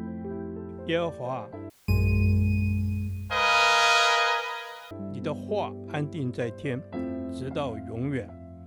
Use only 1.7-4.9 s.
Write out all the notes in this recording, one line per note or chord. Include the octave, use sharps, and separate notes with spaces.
A#1 F#2 G#3 D#7
A#4 B4 D#5 F5 G#5